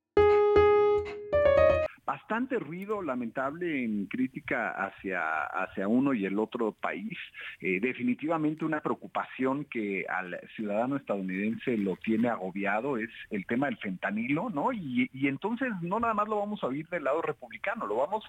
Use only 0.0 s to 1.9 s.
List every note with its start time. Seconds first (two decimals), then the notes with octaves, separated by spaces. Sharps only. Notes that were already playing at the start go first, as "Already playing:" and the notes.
0.17 G#4
0.56 G#4
1.33 D5
1.45 C#5
1.57 D#5
1.70 D#5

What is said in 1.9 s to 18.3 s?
bastante ruido lamentable en crítica hacia, hacia uno y el otro país. Eh, definitivamente una preocupación que al ciudadano estadounidense lo tiene agobiado es el tema del fentanilo, ¿no? Y, y entonces no nada más lo vamos a oír del lado republicano, lo vamos